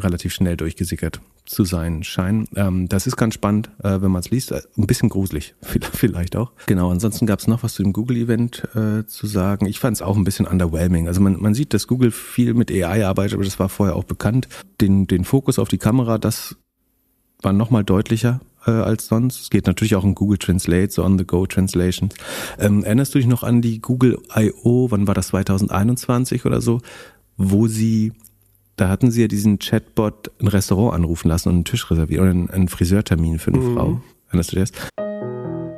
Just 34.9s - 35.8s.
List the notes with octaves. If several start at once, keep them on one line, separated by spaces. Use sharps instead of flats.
G#3 D#5
B2
E2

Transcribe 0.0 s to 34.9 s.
relativ schnell durchgesickert zu sein scheinen. Ähm, das ist ganz spannend, äh, wenn man es liest. Ein bisschen gruselig, vielleicht auch. Genau, ansonsten gab es noch was zu dem Google-Event äh, zu sagen. Ich fand es auch ein bisschen underwhelming. Also man, man sieht, dass Google viel mit AI arbeitet, aber das war vorher auch bekannt. Den, den Fokus auf die Kamera, das war nochmal deutlicher äh, als sonst. Es geht natürlich auch um Google Translate, so on-the-go Translations. Ähm, erinnerst du dich noch an die Google I.O., wann war das, 2021 oder so, wo sie, da hatten sie ja diesen Chatbot ein Restaurant anrufen lassen und einen Tisch reservieren oder einen, einen Friseurtermin für eine mhm. Frau. Erinnerst du das?